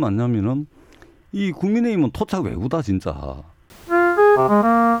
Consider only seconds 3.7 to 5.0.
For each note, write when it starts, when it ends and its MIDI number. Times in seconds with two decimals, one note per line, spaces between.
3.90 4.12 65
4.17 4.34 68
4.37 4.45 48
4.49 4.62 56
4.63 4.94 58